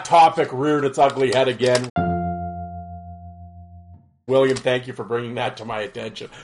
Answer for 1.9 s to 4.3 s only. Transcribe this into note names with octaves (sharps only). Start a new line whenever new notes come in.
F2 F5